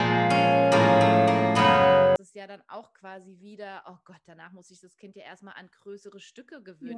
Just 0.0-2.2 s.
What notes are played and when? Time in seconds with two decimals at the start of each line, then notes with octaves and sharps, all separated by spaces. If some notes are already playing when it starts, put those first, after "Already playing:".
Already playing: A#2 F3 G#3 A#3
0.30 C#4
0.72 A2 F3 G#3 A#3
1.01 A3
1.27 A#3
1.55 F#2 C#3 F#3 B3